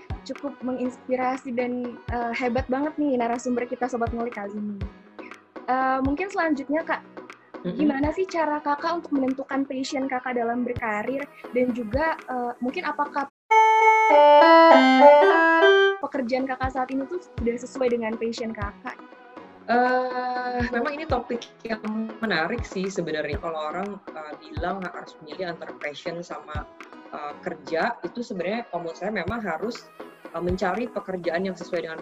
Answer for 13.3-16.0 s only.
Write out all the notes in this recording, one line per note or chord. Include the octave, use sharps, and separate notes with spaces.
A4
A4
D4
E4
C4
D4
G4
E4
G4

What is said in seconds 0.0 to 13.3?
Cukup menginspirasi dan uh, hebat banget nih narasumber kita Sobat Ngulik kali ini. Uh, mungkin selanjutnya Kak, Mm-mm. gimana sih cara kakak untuk menentukan passion kakak dalam berkarir dan juga uh, mungkin apakah